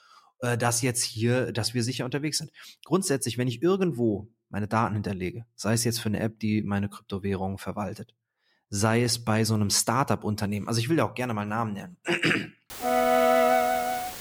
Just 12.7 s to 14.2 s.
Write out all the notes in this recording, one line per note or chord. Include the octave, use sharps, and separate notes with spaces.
B3 E5 F#5